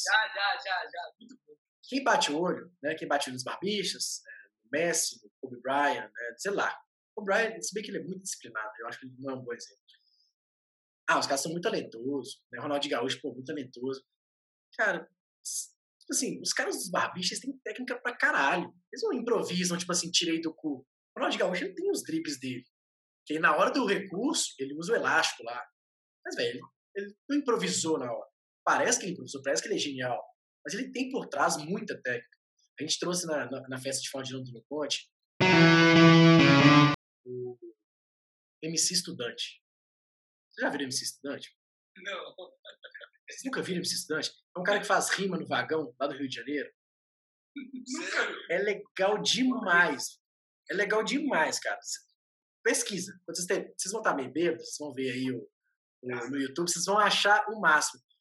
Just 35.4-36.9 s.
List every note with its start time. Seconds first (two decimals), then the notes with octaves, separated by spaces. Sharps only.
35.42 F#3
35.53 E3
35.96 E3
36.39 C#3
36.61 D3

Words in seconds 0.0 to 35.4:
Já, já, já, já. Muito bom. Quem bate o olho, né? Quem bate o olho nos barbichos, é, no Messi, no Kobe Bryant, né? Sei lá. O Bryant, se bem que ele é muito disciplinado, eu acho que ele não é um bom exemplo. Ah, os caras são muito talentosos, né? Ronaldinho Gaúcho, pô, muito talentoso. Cara, tipo assim, os caras dos barbichos têm técnica pra caralho. Eles não improvisam, tipo assim, tirei do cu. O Ronaldinho Gaúcho ele tem os dribles dele. Que na hora do recurso, ele usa o elástico lá. Mas, velho, ele, não improvisou na hora. Parece que ele improvisou, parece que ele é genial. Mas ele tem por trás muita técnica. A gente trouxe na, na, na festa de final de ano do No Ponte